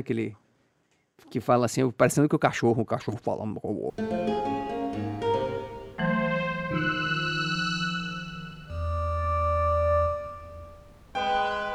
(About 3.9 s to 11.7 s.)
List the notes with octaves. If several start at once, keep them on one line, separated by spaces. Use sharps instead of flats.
A3
F3
G#4
C#4
A#3
G#2
A#4
C3
E3 F#3 A3 C5
D#3 F3 E6 F#6
E2 D5
G#3 B4 G5